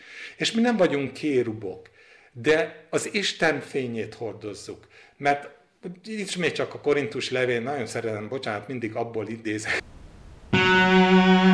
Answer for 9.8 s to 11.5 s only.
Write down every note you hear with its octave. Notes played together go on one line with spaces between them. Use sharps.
F#3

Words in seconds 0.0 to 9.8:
És mi nem vagyunk kérubok, de az Isten fényét hordozzuk. Mert még csak a Korintus levél, nagyon szeretem, bocsánat, mindig abból idézek,